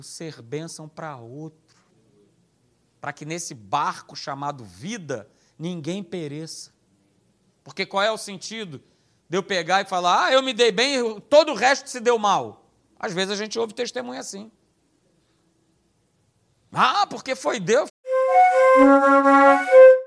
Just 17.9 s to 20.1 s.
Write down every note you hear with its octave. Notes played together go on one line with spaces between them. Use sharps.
C5
F#5
C5
C#4
C#4
C#4
F#5
C5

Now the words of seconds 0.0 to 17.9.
ser bênção para outro, para que nesse barco chamado vida ninguém pereça. Porque qual é o sentido de eu pegar e falar, ah, eu me dei bem, todo o resto se deu mal? Às vezes a gente ouve testemunho assim. Ah, porque foi Deus,